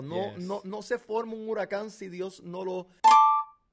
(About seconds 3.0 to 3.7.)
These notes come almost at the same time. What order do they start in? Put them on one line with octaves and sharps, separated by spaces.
A5 C6 D6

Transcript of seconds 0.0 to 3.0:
No, no, no se forma un huracán si Dios no lo